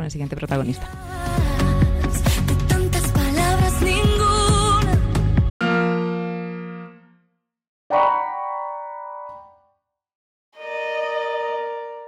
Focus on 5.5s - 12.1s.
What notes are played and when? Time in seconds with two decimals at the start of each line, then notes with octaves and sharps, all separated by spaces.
5.61 F3 A#3 F6
7.90 D5 F#5 G5 A#5 B5 C#6
10.58 A#4 D5 D#5